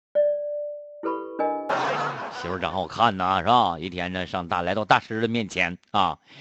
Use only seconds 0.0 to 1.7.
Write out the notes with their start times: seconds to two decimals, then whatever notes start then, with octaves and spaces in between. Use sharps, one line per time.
0.15 D5
1.03 E4 G4 A4 B4 B5 C#6
1.39 D4 A#4 D#5 G#5